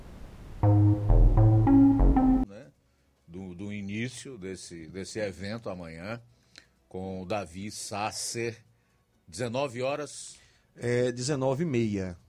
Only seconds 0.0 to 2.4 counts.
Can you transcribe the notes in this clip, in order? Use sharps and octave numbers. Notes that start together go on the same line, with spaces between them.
G#2
E1
A2
C#4
F#1
C4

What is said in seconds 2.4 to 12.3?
né, do, do início desse, desse evento amanhã, com o Davi Sasser, 19 horas. É 19h30.